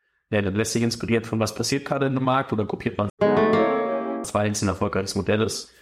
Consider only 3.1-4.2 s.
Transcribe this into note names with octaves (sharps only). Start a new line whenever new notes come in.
D3 F#3 G#3 B3 D#4 F#4
A3
A#3 C4 E4 A4 C#5
C#4 E4 G4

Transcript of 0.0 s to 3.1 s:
ja, dann lässt sich inspiriert von was passiert gerade in dem Markt oder kopiert man